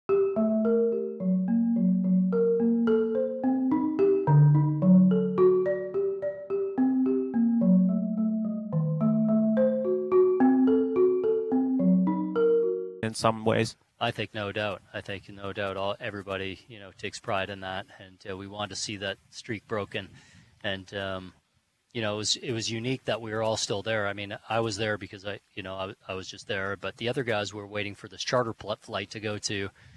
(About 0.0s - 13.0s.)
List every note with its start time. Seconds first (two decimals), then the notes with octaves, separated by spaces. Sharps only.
0.09 G4
0.36 A3
0.65 A#4
0.92 G4
1.20 F#3
1.48 A#3
1.76 F#3
2.04 F#3
2.33 A#4
2.60 A#3
2.87 A4
3.15 C5
3.44 C4
3.71 D#4
3.99 G4
4.27 D3
4.55 D#4
4.82 F#3
5.11 A4
5.38 F#4
5.66 D5
5.94 G4
6.22 D5
6.50 G4
6.78 C4
7.06 G4
7.34 A#3
7.61 F#3
7.89 A3
8.17 A3
8.45 G3
8.73 D#3
9.01 A3
9.28 A3
9.57 C5
9.85 F#4
10.12 F#4
10.40 C4
10.67 A4
10.96 F#4
11.24 A4
11.52 C4
11.79 F#3
12.07 D#4
12.36 A#4
12.63 F#4